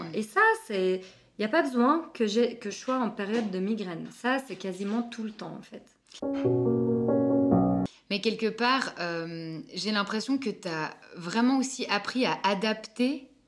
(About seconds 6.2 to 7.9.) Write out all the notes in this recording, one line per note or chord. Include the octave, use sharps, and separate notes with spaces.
C#4
B2
A#3
A#3
C#4
C#4
B1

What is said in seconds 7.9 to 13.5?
Mais quelque part, j'ai l'impression que tu as vraiment aussi appris à adapter